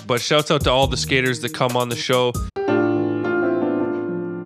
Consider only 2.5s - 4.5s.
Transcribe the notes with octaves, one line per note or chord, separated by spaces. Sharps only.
G4
A2 D4 F4
E3
A2 D4 F4
C4 E4
E3
B3 D4
A2 D4 F4
F3